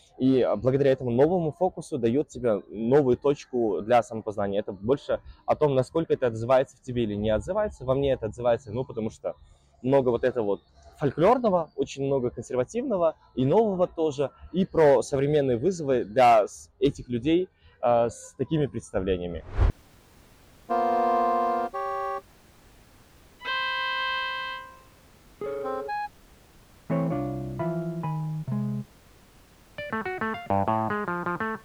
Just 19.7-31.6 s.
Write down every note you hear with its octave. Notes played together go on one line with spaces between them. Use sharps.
A#3 B3 F4 C5
G4 C#5
C5 B5
G#4 A4 C#5
C4
G#5
E3 A3 C4 C#5
C2 D4 F4 C#5
E3 F3 F4 E5 B5
D#3 G#5 B5
C3 G#3
D5
A3
F#4
A3
F5
G2
A2
G#3
F3
F3
A3